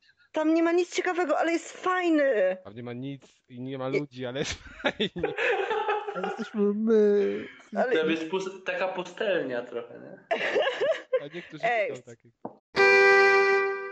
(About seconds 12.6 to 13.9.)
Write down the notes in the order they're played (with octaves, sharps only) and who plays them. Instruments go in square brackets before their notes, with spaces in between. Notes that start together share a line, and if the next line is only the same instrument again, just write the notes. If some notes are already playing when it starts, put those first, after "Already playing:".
[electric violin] G4 B4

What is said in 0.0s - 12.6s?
Tam nie ma nic ciekawego, ale jest fajny. Tam nie ma nic i nie ma ludzi, ale jest fajnie. A jesteśmy my. Ale... To jest pus- taka pustelnia trochę, nie? A niektórzy Ej, chcą takie.